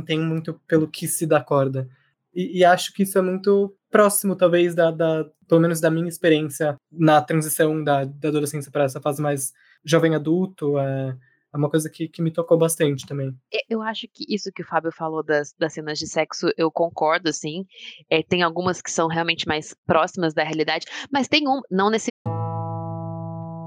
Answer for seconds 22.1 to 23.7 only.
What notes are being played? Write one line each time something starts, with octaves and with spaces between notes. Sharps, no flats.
A2 E3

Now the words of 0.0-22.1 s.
tem muito pelo que se dar corda. E, e, acho que isso é muito próximo, talvez, da, da, pelo menos da minha experiência na transição da, da adolescência para essa fase mais jovem adulto. É, é uma coisa que, que me tocou bastante também. Eu acho que isso que o Fábio falou das, das cenas de sexo, eu concordo, assim. É, tem algumas que são realmente mais próximas da realidade, mas tem um, não nesse